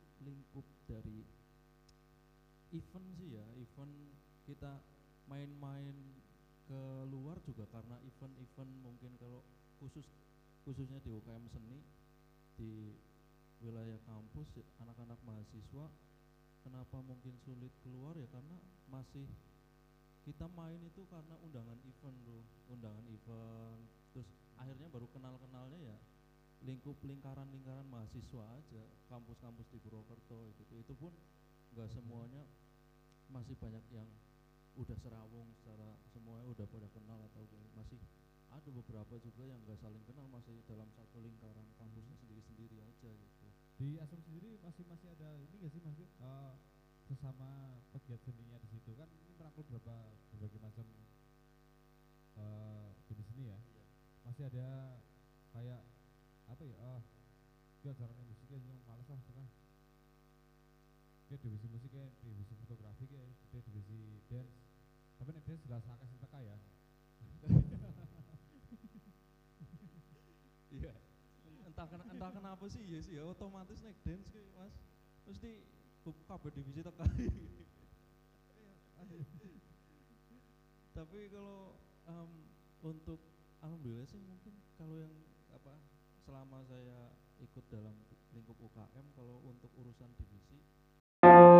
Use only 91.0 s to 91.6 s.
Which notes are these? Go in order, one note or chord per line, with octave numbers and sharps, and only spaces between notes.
F3